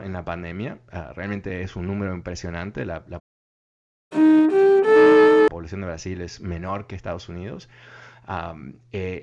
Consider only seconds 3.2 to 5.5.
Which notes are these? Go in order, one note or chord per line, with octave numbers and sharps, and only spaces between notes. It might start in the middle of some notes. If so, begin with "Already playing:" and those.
D#4
G4
D#4 A4